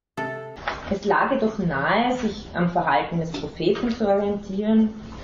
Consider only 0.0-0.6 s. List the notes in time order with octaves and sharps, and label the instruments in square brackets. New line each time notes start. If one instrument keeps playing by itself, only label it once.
[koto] C3 A4